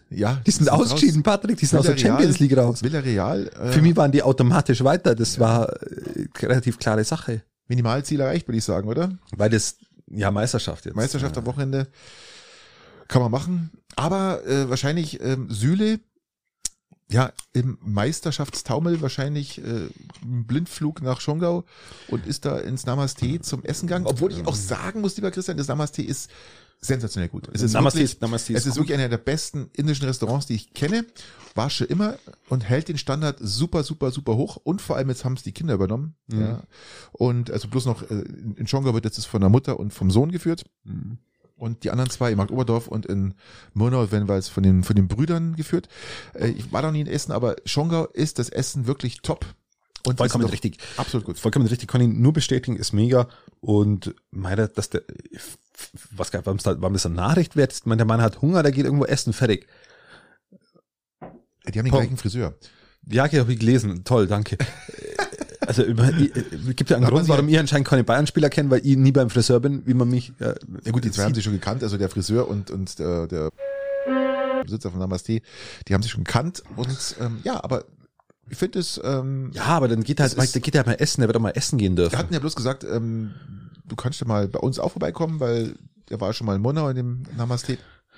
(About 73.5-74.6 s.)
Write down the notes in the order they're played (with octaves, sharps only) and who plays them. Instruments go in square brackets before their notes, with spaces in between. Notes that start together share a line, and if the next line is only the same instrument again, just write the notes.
[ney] C#5
[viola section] C4